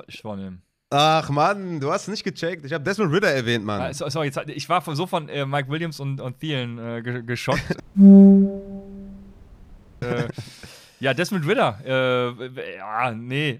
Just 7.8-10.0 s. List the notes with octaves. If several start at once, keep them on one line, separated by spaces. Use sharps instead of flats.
G3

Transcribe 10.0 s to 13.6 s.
äh, Ja, Desmond Ritter. Äh, ja, nee.